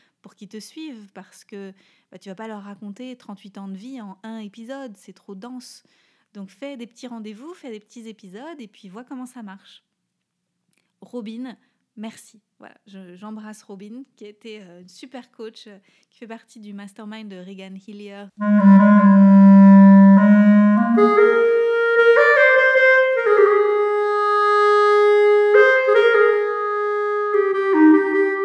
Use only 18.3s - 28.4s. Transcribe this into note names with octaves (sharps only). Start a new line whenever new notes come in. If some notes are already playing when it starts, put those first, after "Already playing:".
G#3
G3
G#3
G3
G#3
A#3
G#4
A#4
A#4
D5
C5
C5
C5
A#4
G#4
G4
G#4
C5
G#4
A#4
G#4
G4
G4
D#4
G4
G4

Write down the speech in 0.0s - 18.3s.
pour qu'ils te suivent, parce que bah, tu vas pas leur raconter 38 ans de vie en un épisode, c'est trop dense. Donc fais des petits rendez-vous, fais des petits épisodes et puis vois comment ça marche. Robin, merci. Voilà, j'embrasse Robin, qui été euh, une super coach, euh, qui fait partie du mastermind de Regan Hillier.